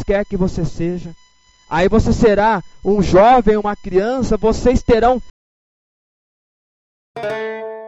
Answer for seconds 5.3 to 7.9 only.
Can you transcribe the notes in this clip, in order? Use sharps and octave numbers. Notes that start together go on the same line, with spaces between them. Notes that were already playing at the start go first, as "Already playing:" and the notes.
A#3
G#3
A3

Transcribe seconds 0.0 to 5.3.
quer que você seja. Aí você será um jovem, uma criança, vocês terão